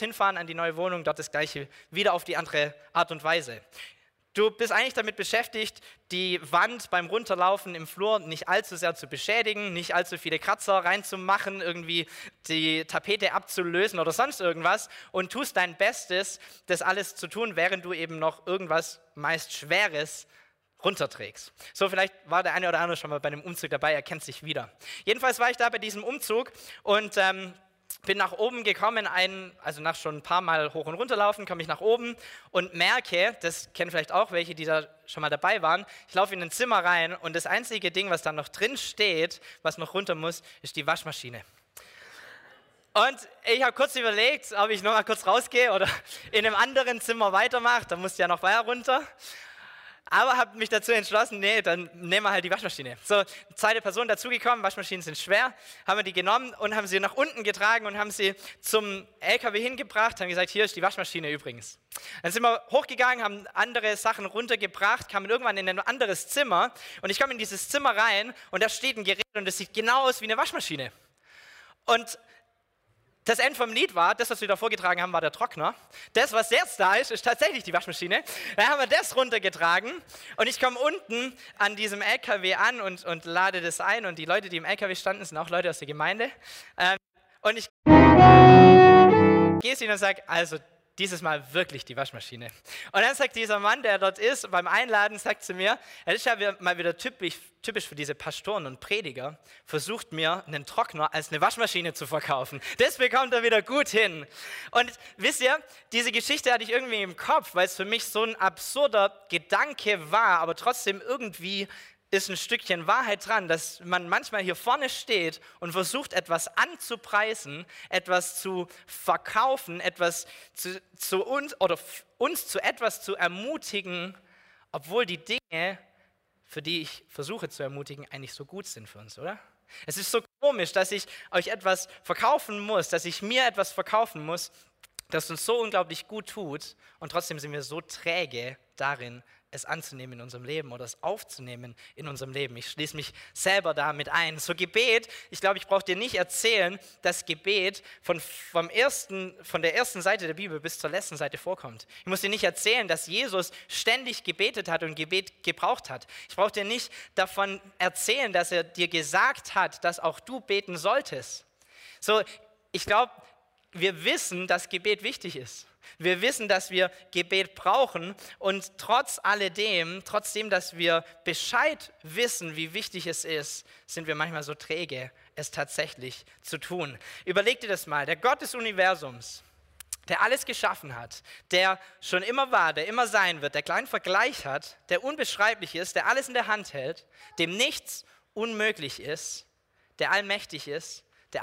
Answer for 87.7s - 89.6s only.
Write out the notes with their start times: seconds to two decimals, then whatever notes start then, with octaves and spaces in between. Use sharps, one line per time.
87.88 E2 C3 E3 D#4
88.20 E2 C3 E3 F#4
88.50 F#2 E3
88.81 G2 D#3
89.12 G2 E3 A4